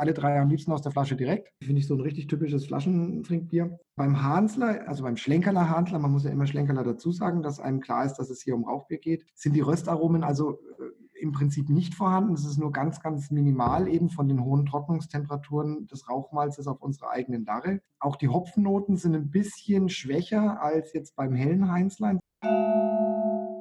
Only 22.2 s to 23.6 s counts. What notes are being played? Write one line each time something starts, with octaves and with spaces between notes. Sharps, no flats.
G#3 A3 F#4 E5 F5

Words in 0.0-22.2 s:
alle drei am liebsten aus der Flasche direkt. Finde ich so ein richtig typisches Flaschentrinkbier. Beim Hansler, also beim Schlenkerler Hansler, man muss ja immer Schlenkerler dazu sagen, dass einem klar ist, dass es hier um Rauchbier geht, sind die Röstaromen also äh, im Prinzip nicht vorhanden. Es ist nur ganz, ganz minimal eben von den hohen Trocknungstemperaturen des Rauchmalzes auf unserer eigenen Darre. Auch die Hopfennoten sind ein bisschen schwächer als jetzt beim hellen Heinzlein